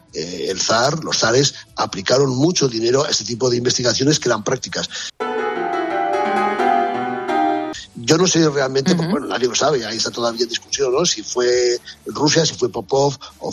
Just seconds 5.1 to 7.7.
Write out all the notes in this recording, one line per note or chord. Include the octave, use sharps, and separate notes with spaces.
B3 A4 B4
F#4 G#4
F3 F4 G4
E4 F#4
D4 F4 G4
F#4 G#4
G#3 G4
F#4 G#4
B3 F4 G4
B2
D#4 F4 G4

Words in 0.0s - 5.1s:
eh, el zar, los zares aplicaron mucho dinero a este tipo de investigaciones que eran prácticas.